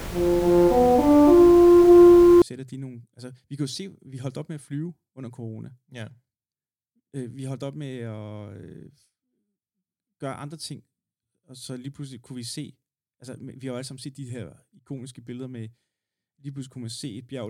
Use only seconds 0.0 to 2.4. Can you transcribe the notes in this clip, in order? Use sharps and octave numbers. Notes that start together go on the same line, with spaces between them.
F3
F3
B3
D4
F4
F4